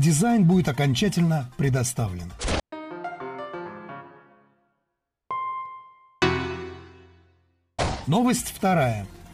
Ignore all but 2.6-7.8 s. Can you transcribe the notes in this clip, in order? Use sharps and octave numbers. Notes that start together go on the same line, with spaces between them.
D#4
F3
F5
C3
D5
F3
G#2
C#3
C6
F2 C3 E4 F#4 B5 D6